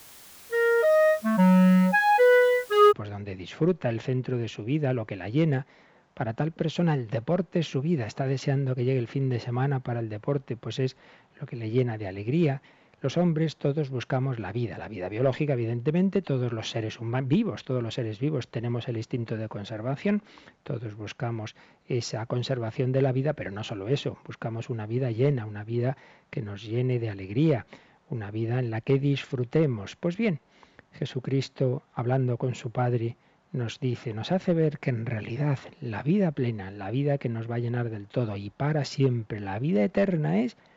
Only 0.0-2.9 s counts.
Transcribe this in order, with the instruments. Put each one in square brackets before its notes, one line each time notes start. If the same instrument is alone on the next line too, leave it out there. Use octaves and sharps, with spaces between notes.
[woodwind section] A#4
D#5
A3
F#3
G#5
B4
G#4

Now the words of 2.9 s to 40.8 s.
Pues donde disfruta, el centro de su vida, lo que la llena. Para tal persona el deporte es su vida. Está deseando que llegue el fin de semana para el deporte, pues es lo que le llena de alegría. Los hombres todos buscamos la vida, la vida biológica, evidentemente, todos los seres humanos vivos, todos los seres vivos tenemos el instinto de conservación, todos buscamos esa conservación de la vida, pero no solo eso, buscamos una vida llena, una vida que nos llene de alegría, una vida en la que disfrutemos. Pues bien, Jesucristo, hablando con su Padre, nos dice, nos hace ver que en realidad la vida plena, la vida que nos va a llenar del todo y para siempre, la vida eterna es